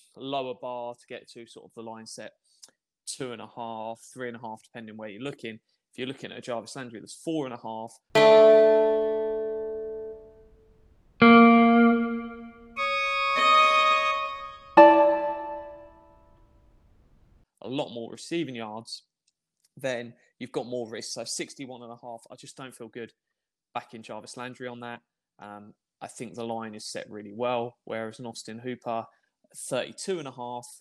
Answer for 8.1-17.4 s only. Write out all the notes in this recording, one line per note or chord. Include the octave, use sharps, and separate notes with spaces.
A3 D4
A#3
C#5 C#6 D#6
D#5
E4 D5 A5